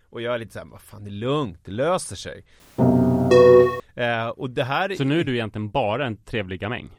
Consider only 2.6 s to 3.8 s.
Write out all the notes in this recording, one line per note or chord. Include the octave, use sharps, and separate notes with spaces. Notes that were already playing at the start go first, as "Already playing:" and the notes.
B1 F#2 C3
F#4 B4